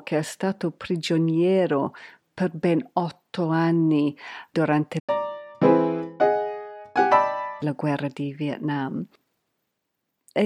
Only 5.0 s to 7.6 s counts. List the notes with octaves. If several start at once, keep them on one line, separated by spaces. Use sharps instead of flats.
D5 A#5
E3 C4 E4 G#4 B4 C5
G#4 D#5 F#5
G4 F#5 G#5
D5 D#5 G5 A5 B5 E6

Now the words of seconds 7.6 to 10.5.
la guerra di Vietnam, è